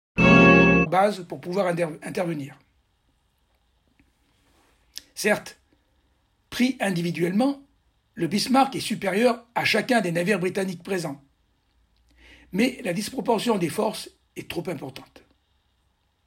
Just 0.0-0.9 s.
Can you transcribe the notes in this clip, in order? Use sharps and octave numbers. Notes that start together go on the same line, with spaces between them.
C#2 C3 F3 A#3 C#4 C#5 E7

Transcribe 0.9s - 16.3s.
base pour pouvoir intervenir. Certes, Pris individuellement, le Bismarck est supérieur à chacun des navires britanniques présents. Mais la disproportion des forces est trop importante.